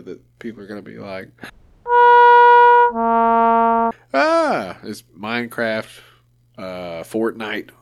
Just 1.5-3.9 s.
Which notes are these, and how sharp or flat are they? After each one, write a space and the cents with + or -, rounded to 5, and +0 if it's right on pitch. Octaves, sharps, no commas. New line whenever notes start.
B4 -45
A#3 -25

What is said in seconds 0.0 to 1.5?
That people are going to be like,